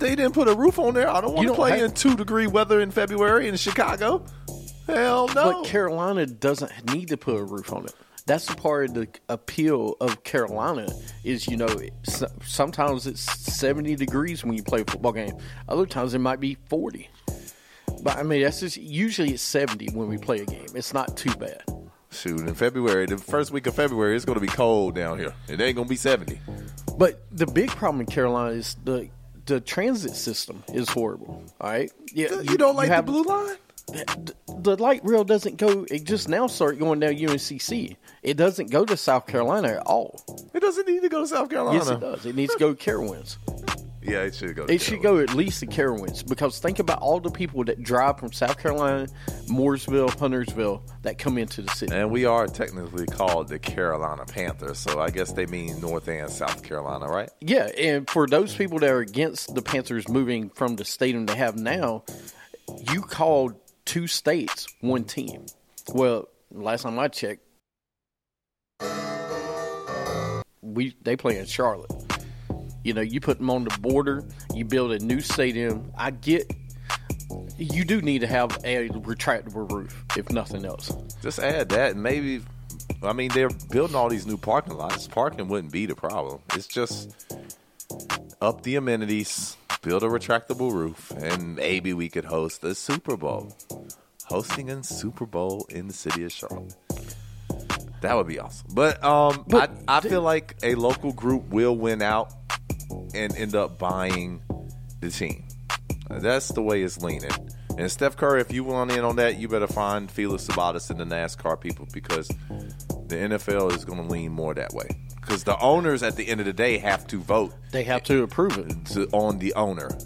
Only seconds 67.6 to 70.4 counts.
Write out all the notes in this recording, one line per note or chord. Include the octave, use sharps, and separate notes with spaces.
D3 E3 G#3 G#4 E5
D#2 D#3 E3
G4
C2 F2 C#3
A1 F2 G4 B4 D#6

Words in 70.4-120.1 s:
we they play in Charlotte. You know, you put them on the border, you build a new stadium. I get you do need to have a retractable roof, if nothing else. Just add that, and maybe. I mean, they're building all these new parking lots. Parking wouldn't be the problem. It's just up the amenities, build a retractable roof, and maybe we could host a Super Bowl. Hosting a Super Bowl in the city of Charlotte. That would be awesome. But um, But I, I feel like a local group will win out and end up buying the team. That's the way it's leaning. And Steph Curry, if you want in on that, you better find Felix Sabates and the NASCAR people because the NFL is going to lean more that way. Because the owners, at the end of the day, have to vote They have to approve it. to, on the owner